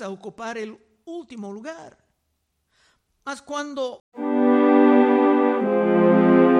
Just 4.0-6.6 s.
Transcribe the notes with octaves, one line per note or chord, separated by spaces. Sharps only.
B3 D4 G4
F3 G#3 C4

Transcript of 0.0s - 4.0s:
a ocupar el último lugar. Mas cuando